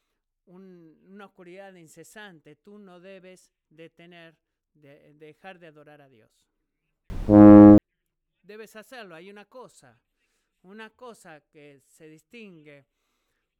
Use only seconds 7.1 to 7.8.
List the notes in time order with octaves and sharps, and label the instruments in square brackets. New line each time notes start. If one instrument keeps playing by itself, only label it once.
[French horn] G#2